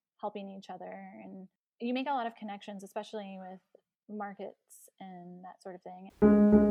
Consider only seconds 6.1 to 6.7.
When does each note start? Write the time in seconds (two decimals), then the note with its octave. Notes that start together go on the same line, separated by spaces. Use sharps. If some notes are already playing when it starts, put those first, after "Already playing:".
6.22 G#3
6.52 G#3